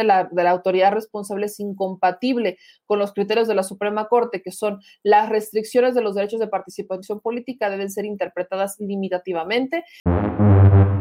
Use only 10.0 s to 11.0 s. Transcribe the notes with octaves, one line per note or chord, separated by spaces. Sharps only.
F2
G#2
G#2
G2
G2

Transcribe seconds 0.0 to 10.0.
la, de la autoridad responsable es incompatible con los criterios de la Suprema Corte, que son las restricciones de los derechos de participación política deben ser interpretadas limitativamente.